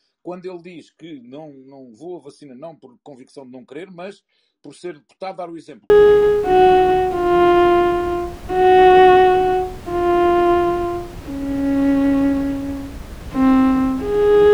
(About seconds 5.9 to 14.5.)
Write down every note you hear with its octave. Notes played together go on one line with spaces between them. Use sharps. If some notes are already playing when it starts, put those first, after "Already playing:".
Already playing: G#4
F#4
F4
F#4
F4
C#4
C4
G#4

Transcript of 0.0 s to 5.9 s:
quando ele diz que não, não vou a vacina não por convicção de não querer, mas por ser deputado dar o exemplo.